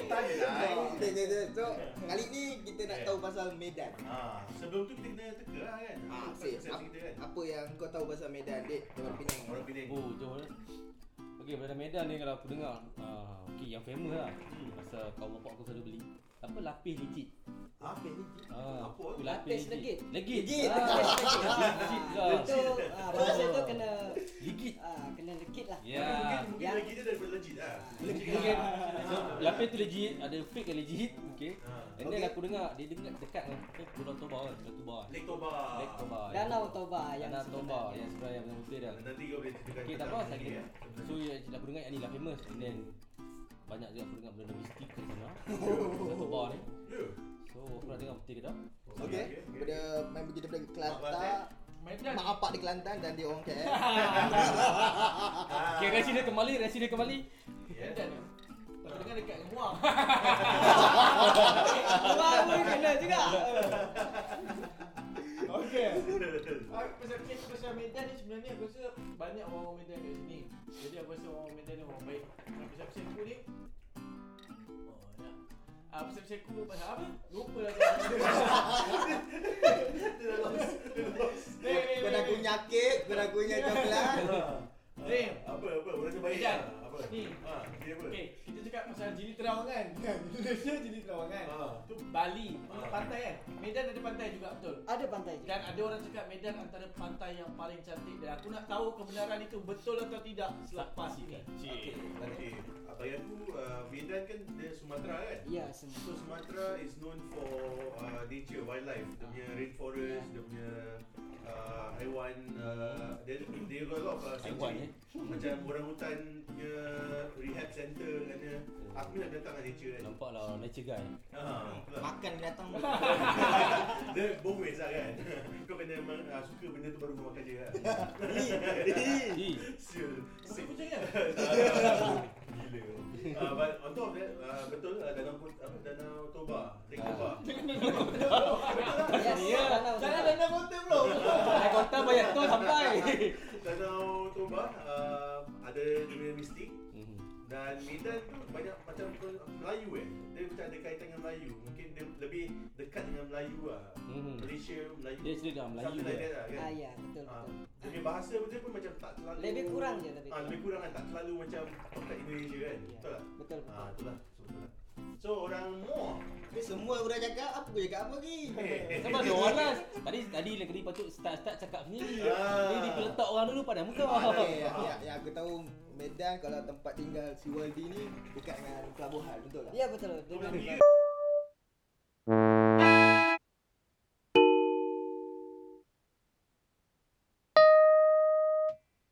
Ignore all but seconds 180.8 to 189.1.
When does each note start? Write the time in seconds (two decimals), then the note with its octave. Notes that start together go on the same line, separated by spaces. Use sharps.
180.81 D5
182.28 A2
182.79 E4 G#5
184.35 D#4 F#4 A#4 A5 D#7 F#7
187.57 D#5